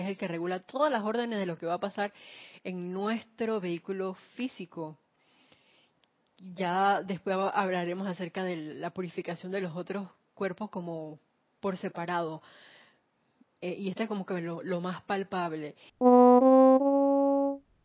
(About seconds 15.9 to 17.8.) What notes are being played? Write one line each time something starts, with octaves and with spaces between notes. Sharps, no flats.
B3
C4
C#4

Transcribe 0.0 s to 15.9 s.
es el que regula todas las órdenes de lo que va a pasar en nuestro vehículo físico. Ya después hablaremos acerca de la purificación de los otros cuerpos como por separado. Eh, y este es como que lo, más palpable.